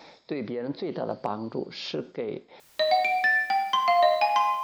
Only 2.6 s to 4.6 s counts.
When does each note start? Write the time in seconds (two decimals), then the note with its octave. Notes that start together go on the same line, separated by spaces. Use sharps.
2.79 D#5
2.91 F#5
3.05 D7
3.24 A6
3.50 G5
3.73 C6
3.88 F5
4.03 D#5
4.21 G#5
4.36 C6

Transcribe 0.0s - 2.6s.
对别人最大的帮助，是给